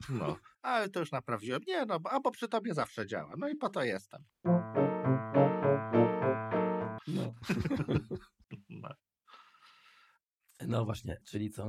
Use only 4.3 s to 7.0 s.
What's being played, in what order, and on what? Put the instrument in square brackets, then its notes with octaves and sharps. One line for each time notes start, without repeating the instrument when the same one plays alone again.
[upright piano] A2 [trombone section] F3
[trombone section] C#3 [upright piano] F#3 A#3 D#4 A4
[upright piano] A2 [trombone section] C3
[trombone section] C#3 [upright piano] F#3 A#3 D#4 A4
[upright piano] A2 [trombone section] C#3
[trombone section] A#2 [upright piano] F#3 A#3 D#4 A4
[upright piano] A2 [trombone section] C3
[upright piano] F#3 A#3 D#4 A4
A2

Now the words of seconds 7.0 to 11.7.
No. no. No właśnie, czyli co?